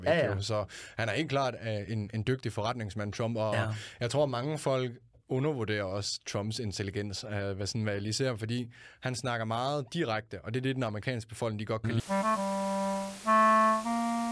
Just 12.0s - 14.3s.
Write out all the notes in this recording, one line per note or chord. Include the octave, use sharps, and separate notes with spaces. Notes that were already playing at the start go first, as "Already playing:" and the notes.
G3
A3
G3
A3
A#3